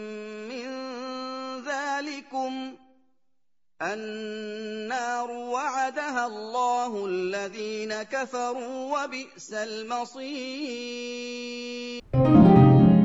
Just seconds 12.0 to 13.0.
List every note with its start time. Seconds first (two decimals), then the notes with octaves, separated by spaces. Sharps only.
12.13 C3 C4
12.25 D#4
12.34 F3 G#3 C#4 F4
12.45 G4
12.56 C3 D#4
12.77 F3 G#3 C#4